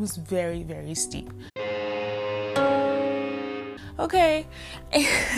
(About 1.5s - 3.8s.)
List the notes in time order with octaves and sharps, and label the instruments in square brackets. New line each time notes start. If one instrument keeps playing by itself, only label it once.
[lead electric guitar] G#4 C5
[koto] C#4